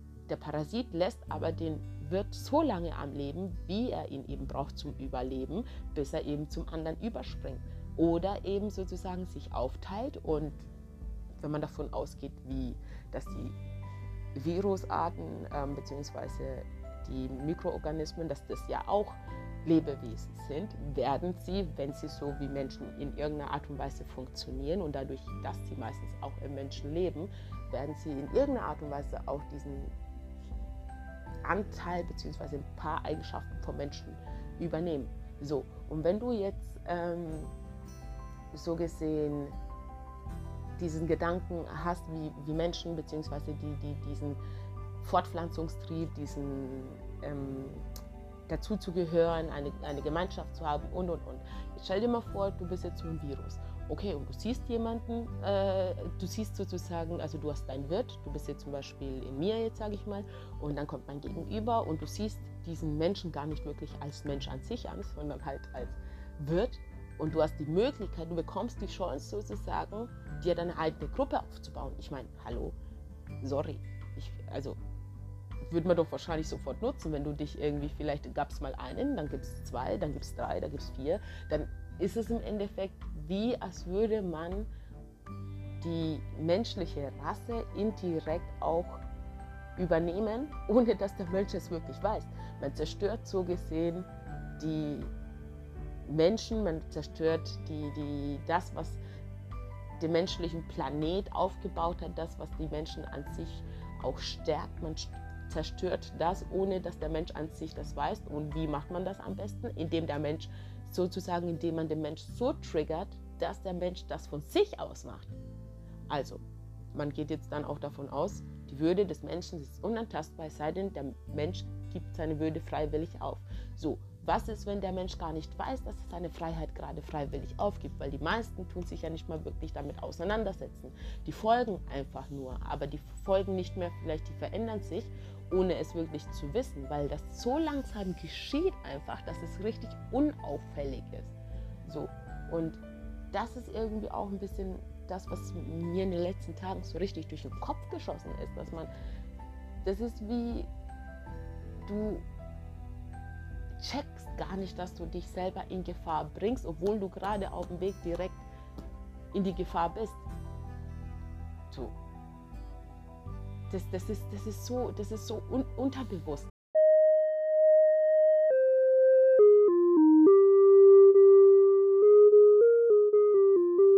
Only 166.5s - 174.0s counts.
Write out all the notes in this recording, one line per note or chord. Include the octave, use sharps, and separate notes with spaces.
D#5
C5
G#4
F4
D#4
G4
G4
G#4
G#4
A#4
G#4
G#4
G4
F4
G4